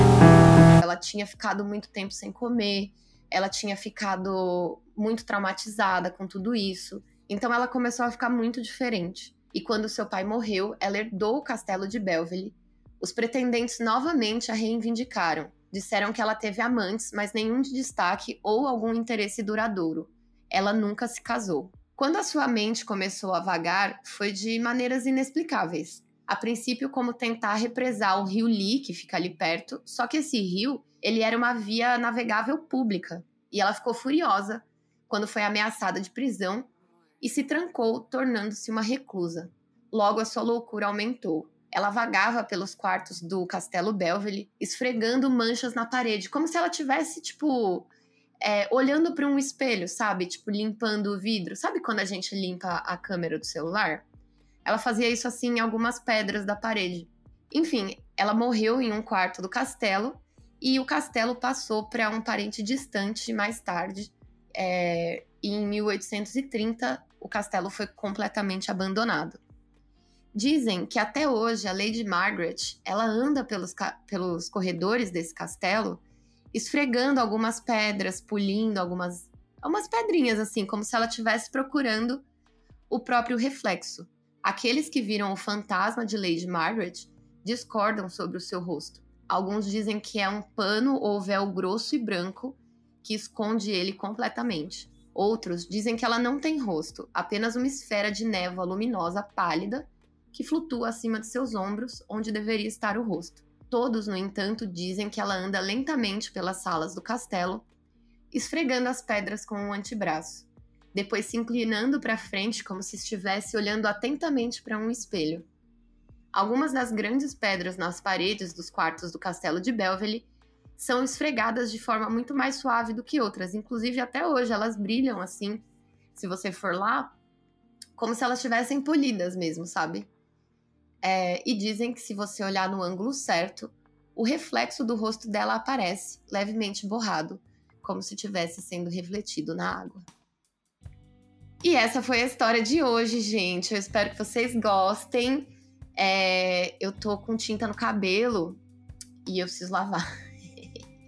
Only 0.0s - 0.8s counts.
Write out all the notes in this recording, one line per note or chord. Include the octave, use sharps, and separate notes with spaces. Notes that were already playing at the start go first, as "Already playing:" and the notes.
Already playing: E1 G3
E3
E3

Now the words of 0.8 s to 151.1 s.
Ela tinha ficado muito tempo sem comer, ela tinha ficado muito traumatizada com tudo isso. Então ela começou a ficar muito diferente. E quando seu pai morreu, ela herdou o castelo de Belville. Os pretendentes novamente a reivindicaram. Disseram que ela teve amantes, mas nenhum de destaque ou algum interesse duradouro. Ela nunca se casou. Quando a sua mente começou a vagar, foi de maneiras inexplicáveis. A princípio, como tentar represar o rio Lee, que fica ali perto, só que esse rio ele era uma via navegável pública. e ela ficou furiosa quando foi ameaçada de prisão e se trancou, tornando-se uma reclusa. Logo, a sua loucura aumentou. Ela vagava pelos quartos do Castelo Belville, esfregando manchas na parede, como se ela tivesse, tipo, é, olhando para um espelho, sabe? Tipo, limpando o vidro. Sabe quando a gente limpa a câmera do celular? Ela fazia isso assim em algumas pedras da parede. Enfim, ela morreu em um quarto do castelo e o castelo passou para um parente distante mais tarde. É, em 1830, o castelo foi completamente abandonado. Dizem que até hoje a Lady Margaret ela anda pelos, pelos corredores desse castelo esfregando algumas pedras, pulindo algumas, algumas pedrinhas, assim, como se ela estivesse procurando o próprio reflexo. Aqueles que viram o fantasma de Lady Margaret discordam sobre o seu rosto. Alguns dizem que é um pano ou véu grosso e branco que esconde ele completamente. Outros dizem que ela não tem rosto, apenas uma esfera de névoa luminosa pálida que flutua acima de seus ombros, onde deveria estar o rosto. Todos, no entanto, dizem que ela anda lentamente pelas salas do castelo, esfregando as pedras com o antebraço, depois se inclinando para frente como se estivesse olhando atentamente para um espelho. Algumas das grandes pedras nas paredes dos quartos do castelo de Belville são esfregadas de forma muito mais suave do que outras, inclusive até hoje elas brilham assim, se você for lá, como se elas estivessem polidas mesmo, sabe? É, e dizem que se você olhar no ângulo certo, o reflexo do rosto dela aparece, levemente borrado, como se estivesse sendo refletido na água. E essa foi a história de hoje, gente. Eu espero que vocês gostem. É, eu tô com tinta no cabelo e eu preciso lavar.